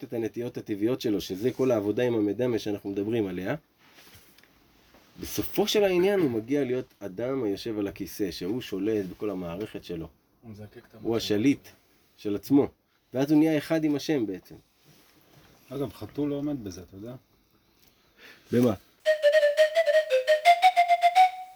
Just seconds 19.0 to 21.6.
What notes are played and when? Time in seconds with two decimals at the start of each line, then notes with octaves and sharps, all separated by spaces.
19.06 D#5
19.23 D5
19.33 D#5
19.41 D5
19.58 D#5
19.75 E5
19.86 D5
19.93 D#5
20.10 C5
20.28 D#5
20.45 F5
20.63 F#5
20.76 F5
20.89 F5
21.02 F5
21.15 F#5